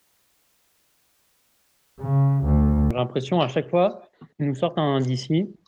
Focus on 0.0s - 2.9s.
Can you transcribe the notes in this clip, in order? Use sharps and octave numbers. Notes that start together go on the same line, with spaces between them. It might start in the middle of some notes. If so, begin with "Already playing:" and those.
C#3
D2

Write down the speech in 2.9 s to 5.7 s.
J'ai l'impression à chaque fois, ils nous sortent un d'ici.